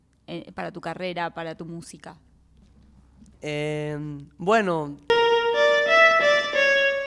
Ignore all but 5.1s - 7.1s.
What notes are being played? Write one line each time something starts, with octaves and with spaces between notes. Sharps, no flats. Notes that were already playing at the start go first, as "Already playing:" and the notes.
Already playing: A#4
D5
E5
D5
C#5